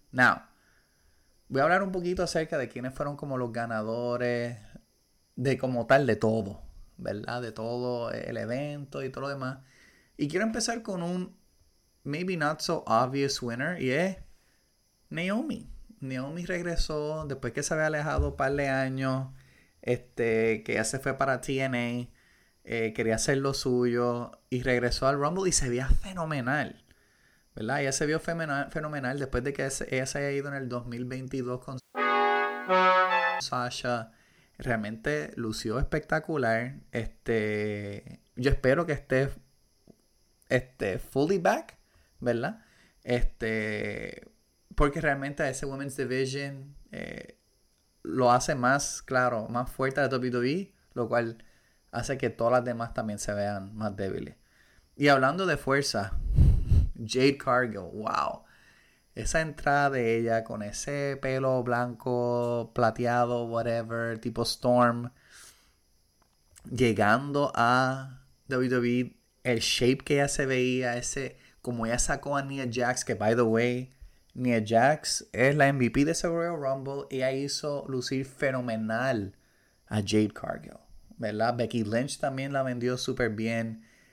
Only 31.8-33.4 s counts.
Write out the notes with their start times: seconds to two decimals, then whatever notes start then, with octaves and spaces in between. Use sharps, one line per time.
31.96 B3 D4 F#4 G#4
32.69 F#3
33.09 C5 E5 G#5 A5